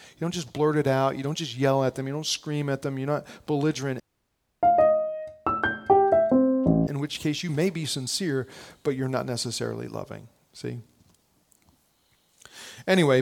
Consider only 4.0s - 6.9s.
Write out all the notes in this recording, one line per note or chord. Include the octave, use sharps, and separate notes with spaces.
F5
D#5
E6
G6
G4
E5
C4
A1